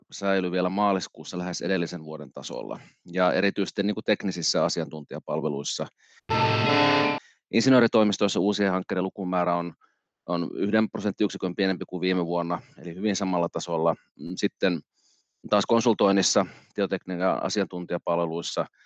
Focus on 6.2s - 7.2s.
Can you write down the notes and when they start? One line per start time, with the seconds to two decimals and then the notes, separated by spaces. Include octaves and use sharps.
6.30 A2 C3 D#4 A4
6.66 D3 C4 G#4